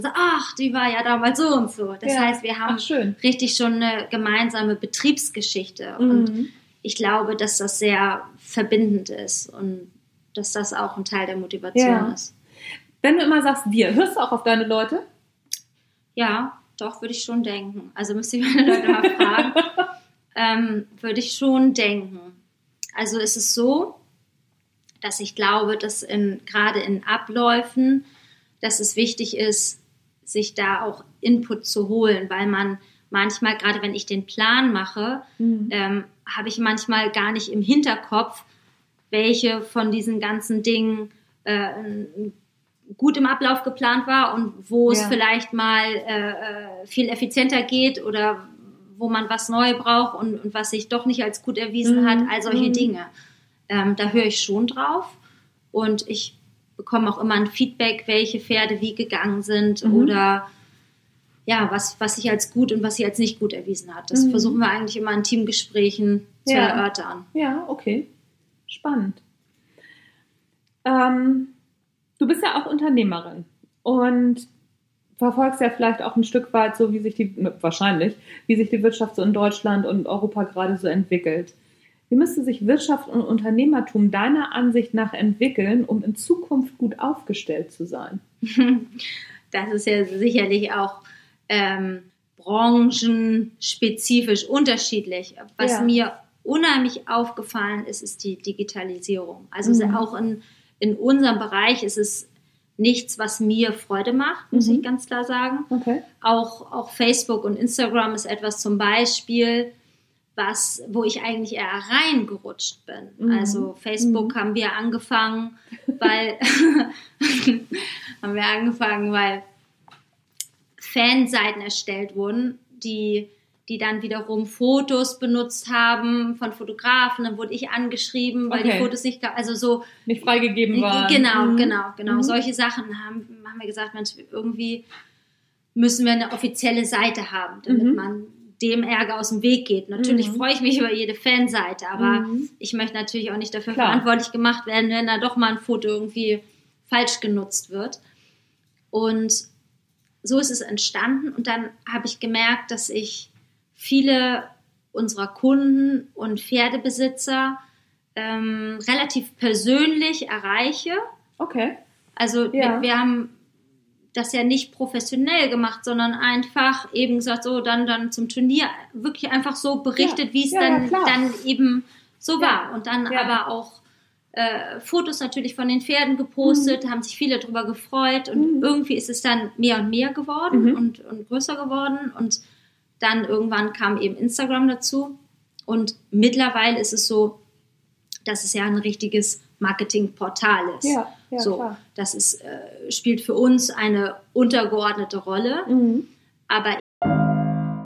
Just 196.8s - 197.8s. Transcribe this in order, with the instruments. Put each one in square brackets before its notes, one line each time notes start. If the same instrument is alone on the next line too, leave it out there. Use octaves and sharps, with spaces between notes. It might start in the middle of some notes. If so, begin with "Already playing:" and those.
[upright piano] G#1 F5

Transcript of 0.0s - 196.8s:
sage, ach, die war ja damals so und so. Das ja. heißt, wir haben ach, richtig schon eine gemeinsame Betriebsgeschichte. Mhm. Und ich glaube, dass das sehr verbindend ist und dass das auch ein Teil der Motivation ja. ist. Wenn du immer sagst, wir, hörst du auch auf deine Leute? Ja, doch, würde ich schon denken. Also müsste ich meine Leute mal fragen. ähm, würde ich schon denken. Also ist es so, dass ich glaube, dass in, gerade in Abläufen, dass es wichtig ist, sich da auch Input zu holen, weil man manchmal, gerade wenn ich den Plan mache, mhm. ähm, habe ich manchmal gar nicht im Hinterkopf, welche von diesen ganzen Dingen äh, gut im Ablauf geplant war und wo ja. es vielleicht mal äh, äh, viel effizienter geht oder wo man was neu braucht und, und was sich doch nicht als gut erwiesen mhm. hat, all solche mhm. Dinge. Ähm, da höre ich schon drauf und ich bekomme auch immer ein Feedback, welche Pferde wie gegangen sind mhm. oder ja, was, was sich als gut und was sich als nicht gut erwiesen hat. Das mhm. versuchen wir eigentlich immer in Teamgesprächen zu ja. erörtern. Ja, okay. Spannend. Ähm, du bist ja auch Unternehmerin und verfolgst ja vielleicht auch ein Stück weit so, wie sich die, wahrscheinlich, wie sich die Wirtschaft so in Deutschland und Europa gerade so entwickelt. Wie müsste sich Wirtschaft und Unternehmertum deiner Ansicht nach entwickeln, um in Zukunft gut aufgestellt zu sein? Das ist ja sicherlich auch ähm, branchenspezifisch unterschiedlich. Was ja. mir unheimlich aufgefallen ist, ist die Digitalisierung. Also mhm. auch in, in unserem Bereich ist es nichts, was mir Freude macht, muss mhm. ich ganz klar sagen. Okay. Auch, auch Facebook und Instagram ist etwas zum Beispiel, was, wo ich eigentlich eher reingerutscht bin. Mhm. Also Facebook mhm. haben wir angefangen, weil haben wir angefangen, weil Fanseiten erstellt wurden, die, die dann wiederum Fotos benutzt haben von Fotografen. Dann wurde ich angeschrieben, weil okay. die Fotos nicht, also so. Nicht freigegeben waren. Genau, mhm. genau, genau. Mhm. Solche Sachen haben, haben wir gesagt, Mensch, irgendwie müssen wir eine offizielle Seite haben, damit mhm. man dem Ärger aus dem Weg geht. Natürlich mhm. freue ich mich über jede Fanseite, aber mhm. ich möchte natürlich auch nicht dafür Klar. verantwortlich gemacht werden, wenn da doch mal ein Foto irgendwie falsch genutzt wird. Und so ist es entstanden und dann habe ich gemerkt, dass ich viele unserer Kunden und Pferdebesitzer ähm, relativ persönlich erreiche. Okay. Also ja. wir, wir, haben das ja nicht professionell gemacht, sondern einfach eben gesagt, so dann dann zum Turnier wirklich einfach so berichtet, ja. wie es ja, dann, dann eben so war. Und dann aber auch äh, Fotos natürlich von den Pferden gepostet, mhm. haben sich viele darüber gefreut und mhm. irgendwie ist es dann mehr und mehr geworden mhm. und, und größer geworden und dann irgendwann kam eben Instagram dazu und mittlerweile ist es so, dass es ja ein richtiges Marketingportal ist. Ja, ja, so, klar. das ist, äh, spielt für uns eine untergeordnete Rolle, mhm. aber